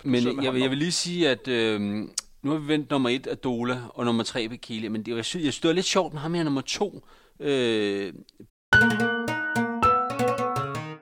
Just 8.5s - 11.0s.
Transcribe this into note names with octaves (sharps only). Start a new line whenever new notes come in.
G#3 F#6
A#3
G#3
A#3
D#4
A#3
B3 E6
C#4
B3
C#4
B3
C#3
D#3